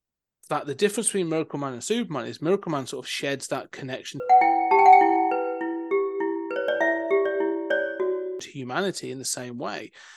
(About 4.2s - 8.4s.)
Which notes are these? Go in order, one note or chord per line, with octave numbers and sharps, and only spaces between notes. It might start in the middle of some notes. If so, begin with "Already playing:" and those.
Already playing: B4
F#5
E4 G5
G4 A5
G5
F#5
G5
E4
B4
E4
G4
E4
B4
C#5
D5
E4 E5
G4
D5
E4
C#5 D5
F#4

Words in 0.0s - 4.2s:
that. The difference between Miracle Man and Superman is Miracle Man sort of sheds that connection